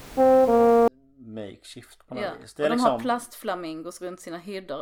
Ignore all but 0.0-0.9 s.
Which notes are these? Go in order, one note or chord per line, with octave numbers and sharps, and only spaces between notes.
C4
A#3